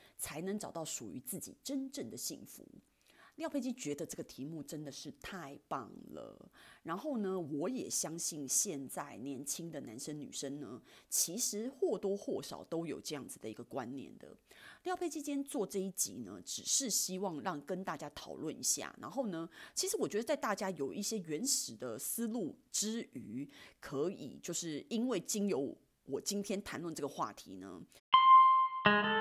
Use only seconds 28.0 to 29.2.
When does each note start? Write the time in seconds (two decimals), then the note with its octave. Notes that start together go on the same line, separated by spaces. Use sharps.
28.14 C6
28.86 G#3
29.04 A4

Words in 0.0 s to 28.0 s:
才能找到属于自己真正的幸福。廖佩基觉得这个题目真的是太棒了，然后呢，我也相信现在年轻的男生女生呢，其实或多或少都有这样子的一个观念的。廖佩基今天做这一集呢，只是希望让跟大家讨论一下，然后呢，其实我觉得在大家有一些原始的思路之余，可以就是因为经由我今天谈论这个话题呢，